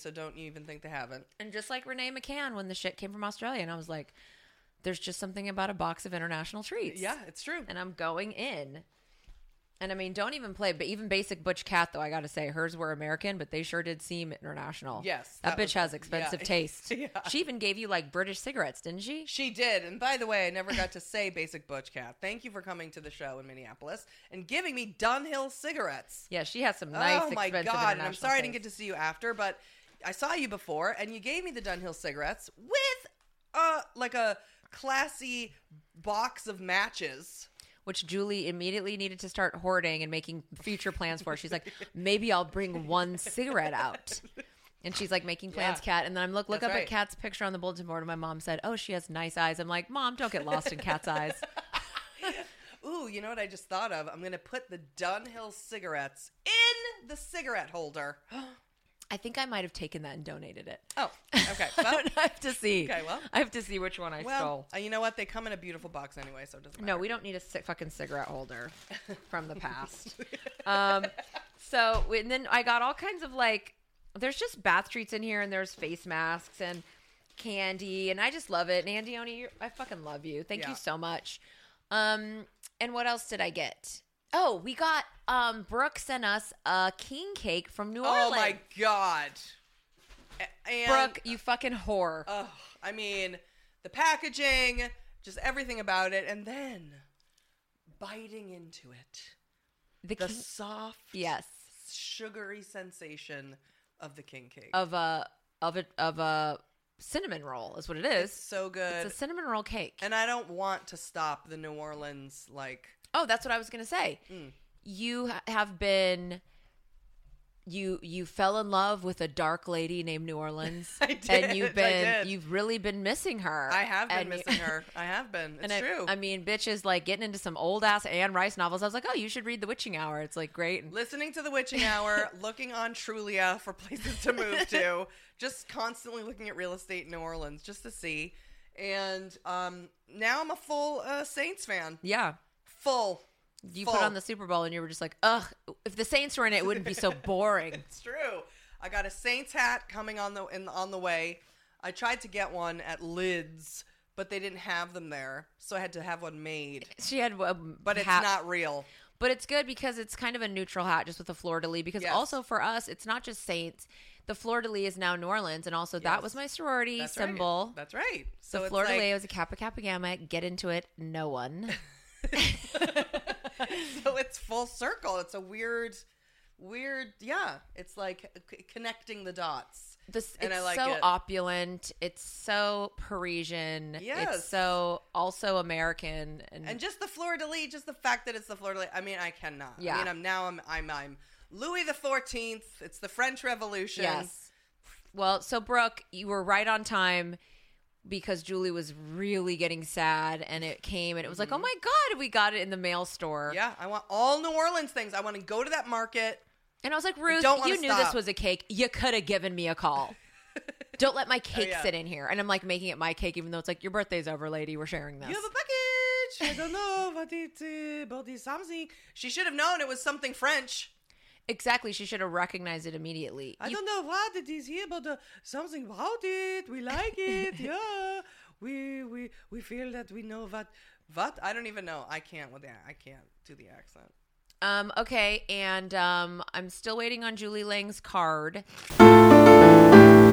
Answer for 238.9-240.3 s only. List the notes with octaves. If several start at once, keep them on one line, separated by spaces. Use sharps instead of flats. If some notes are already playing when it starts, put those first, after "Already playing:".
A2 F4 A4
D4
F4 A4
E3
A2 G4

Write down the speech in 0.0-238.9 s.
So don't you even think they haven't. And just like Renee McCann when the shit came from Australia, and I was like, "There's just something about a box of international treats." Yeah, it's true. and I'm going in. And I mean, don't even play, but even basic Butch Cat, though, I got to say, hers were American, but they sure did seem international. Yes, That, that bitch was- has expensive yeah. taste. Yeah. She even gave you like British cigarettes, didn't she? She did. And by the way, I never got to say Basic Butch Cat. Thank you for coming to the show in Minneapolis and giving me Dunhill cigarettes. Yeah, she has some nice, oh my god! And I'm sorry I didn't get to see you after, but I saw you before, and you gave me the Dunhill cigarettes with uh like a classy box of matches. Which Julie immediately needed to start hoarding and making future plans for. She's like, maybe I'll bring one cigarette out. And she's like making plans, Yeah. Kat. And then I'm look look That's up right. at Kat's picture on the bulletin board, and my mom said, "Oh, she has nice eyes." I'm like, "Mom, don't get lost in Kat's eyes." Ooh, you know what I just thought of? I'm gonna put the Dunhill cigarettes in the cigarette holder. I think I might have taken that and donated it. Oh, okay. I Well. I have to see. Okay, well. I have to see which one I well stole. uh, you know what? They come in a beautiful box anyway, so it doesn't matter. No, we don't need a fucking cigarette holder from the past. um, so and then I got all kinds of like, there's just bath treats in here, and there's face masks and candy, and I just love it. And Andioni, you're, I fucking love you. Thank Yeah. you so much. Um, and what else did I get? Oh, we got um Brooke sent us a king cake from New Orleans. Oh my god. And Brooke, you fucking whore. Ugh, I mean, the packaging, just everything about it, and then biting into it. the The king, soft, yes, sugary sensation of the king cake. of a of a of a cinnamon roll is what it is. it's so good. It's a cinnamon roll cake. and I don't want to stop the New Orleans like Oh, that's what I was going to say. Mm. You have been you you fell in love with a dark lady named New Orleans, I did, and you've been you've really been missing her. I have been And you- missing her. I have been. It's And I, true. I mean, bitch is like getting into some old ass Anne Rice novels. I was like, oh, you should read The Witching Hour. It's like great. And Listening to the witching hour, looking on Trulia for places to move to, just constantly looking at real estate in New Orleans just to see. And um, now I'm a full uh, Saints fan. yeah, Full. you Full. put on the Super Bowl and you were just like, ugh. If the Saints were in it, it wouldn't be so boring. It's true. I got a Saints hat coming on the in, on the way. I tried to get one at Lids, but they didn't have them there, so I had to have one made. She had, um, But it's hat- not real. But it's good because it's kind of a neutral hat just with a fleur de lis. Because Yes. also for us, it's not just Saints. The fleur de lis is now New Orleans, and also that was my sorority That's symbol. Right. That's right. So the fleur de like- lis was a Kappa Kappa Gamma. Get into it, no one. so it's full circle. It's a weird, weird. Yeah, it's like c- connecting the dots. This And it's I like so it. opulent. It's so Parisian. Yes. It's so also American. And, And just the fleur de lis, just the fact that it's the fleur de lis. I mean, I cannot. Yeah. I mean, I'm now. I'm. I'm. I'm Louis the Fourteenth. It's the French Revolution. yes. Well, so Brooke, you were right on time because Julie was really getting sad, and it came, and it was like, oh my god, we got it in the mail store. Yeah. I want all New Orleans things. I want to go to that market. And I was like, Ruth, don't wanna you knew stop. this was a cake. You could have given me a call. Don't let my cake Oh, yeah. sit in here. And I'm like making it my cake, even though it's like your birthday's over, lady. We're sharing this. You have a package. I don't know what it uh, but it's something. She should have known it was something French. Exactly. She should have recognized it immediately. I You- don't know what it is here, but uh, something about it. We like it. yeah, we we we feel that we know what what. I don't even know. I can't with that. I can't do the accent. Um, okay, and um, I'm still waiting on Julie Lang's card.